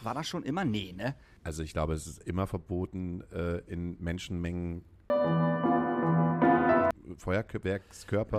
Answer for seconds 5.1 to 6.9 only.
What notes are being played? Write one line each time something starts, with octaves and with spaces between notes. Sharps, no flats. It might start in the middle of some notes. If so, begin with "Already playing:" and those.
Already playing: B3 D5
E3
B3 F4
E3
B3 F4
E5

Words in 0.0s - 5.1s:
War das schon immer? Nee, ne? Also ich glaube, es ist immer verboten, äh, in Menschenmengen